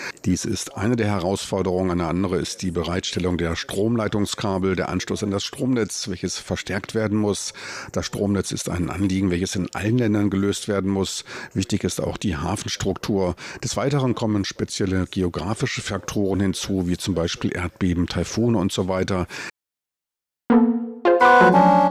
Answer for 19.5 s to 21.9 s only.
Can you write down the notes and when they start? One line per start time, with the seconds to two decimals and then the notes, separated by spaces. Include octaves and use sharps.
20.50 A#3 B3 A4
21.05 F4 G#4 C5
21.21 B3 B4 C5 B5 D6
21.40 F3 F#3 A3
21.53 C#4 D4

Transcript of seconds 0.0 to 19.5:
Dies ist eine der Herausforderungen. Eine andere ist die Bereitstellung der Stromleitungskabel, der Anschluss an das Stromnetz, welches verstärkt werden muss. Das Stromnetz ist ein Anliegen, welches in allen Ländern gelöst werden muss. Wichtig ist auch die Hafenstruktur. Des Weiteren kommen spezielle geografische Faktoren hinzu, wie zum Beispiel Erdbeben, Taifune und so weiter.